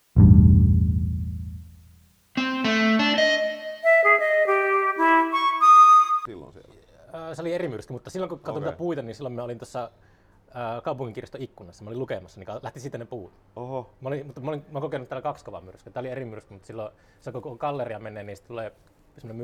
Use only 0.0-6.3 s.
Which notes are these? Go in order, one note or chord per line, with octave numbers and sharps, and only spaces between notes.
E1 A1 G2
C4
A3
D4
D#5
E5
G#4
D#5
G4
E4
C#6
D#6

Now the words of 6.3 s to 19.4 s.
silloin siellä? Ää, se oli eri myrsky, mutta silloin kun katsoin okay. puita, niin silloin mä olin tuossa kaupunginkirjaston ikkunassa. Mä olin lukemassa, niin lähti sitten ne puut. Oho. Mä, olin, mutta mä, olin, mä oon kokenut täällä kaksi kovaa myrskyä. Tää oli eri myrsky, mutta silloin se koko galleria menee, niin tulee semmoinen